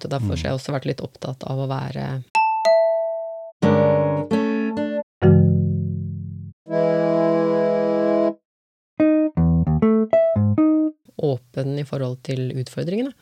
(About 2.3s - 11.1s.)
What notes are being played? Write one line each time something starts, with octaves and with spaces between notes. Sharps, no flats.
A5
E5
G2 D3 G#3 C#4 A#4
A3 C#4
D4
G2 C#3 E3 G#3 F#4
E3 G#3 E4
D#4
E2
D#2
A3
E5
G#2
D#4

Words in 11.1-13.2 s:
åpen i forhold til utfordringene.